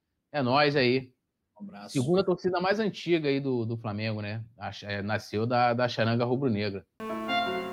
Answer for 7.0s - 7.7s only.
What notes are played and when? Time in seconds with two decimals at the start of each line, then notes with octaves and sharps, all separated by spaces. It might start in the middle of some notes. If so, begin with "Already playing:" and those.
Already playing: A3
7.09 E4
7.28 C4 F5
7.46 F#3